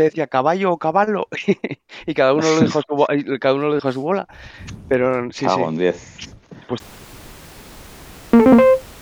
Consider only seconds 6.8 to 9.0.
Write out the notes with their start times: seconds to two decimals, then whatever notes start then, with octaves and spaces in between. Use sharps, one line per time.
8.33 A#3
8.40 A4
8.46 C4
8.52 A#3
8.58 C5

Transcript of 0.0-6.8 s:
decía caballo o caballo y cada uno lo dijo a su, bo- y cada uno lo dijo a su bola. Pero sí, sí. en 10. Pues